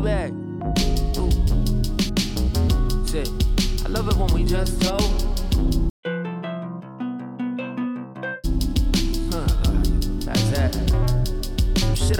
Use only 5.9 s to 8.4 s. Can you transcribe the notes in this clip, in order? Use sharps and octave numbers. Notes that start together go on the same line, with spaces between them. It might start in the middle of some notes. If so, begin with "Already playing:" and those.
F3 B4
C2 A4
F3 E5
C2
C2
B3
C2
B3
C2 C5
B3
C2
C2
C5